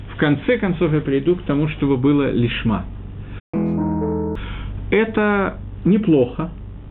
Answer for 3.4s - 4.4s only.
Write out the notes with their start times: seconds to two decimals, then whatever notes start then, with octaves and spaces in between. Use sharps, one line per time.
3.54 E2 E3 G#3
3.77 D#4
4.01 A4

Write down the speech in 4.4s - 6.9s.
Это неплохо,